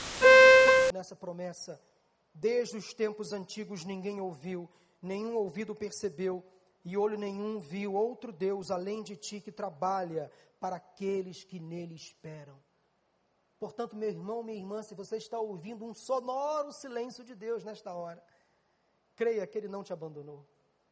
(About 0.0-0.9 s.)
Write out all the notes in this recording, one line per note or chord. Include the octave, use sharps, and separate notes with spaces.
C5